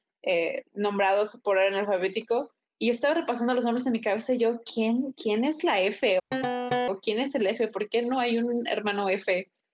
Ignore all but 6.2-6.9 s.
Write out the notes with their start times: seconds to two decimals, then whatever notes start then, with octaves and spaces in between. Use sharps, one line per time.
6.32 C4
6.43 B3
6.71 B3